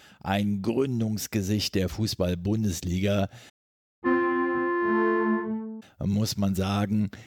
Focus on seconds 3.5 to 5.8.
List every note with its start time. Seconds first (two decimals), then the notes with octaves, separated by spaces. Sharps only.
4.05 C4 F4
4.85 A3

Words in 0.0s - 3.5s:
ein Gründungsgesicht der Fußball-Bundesliga,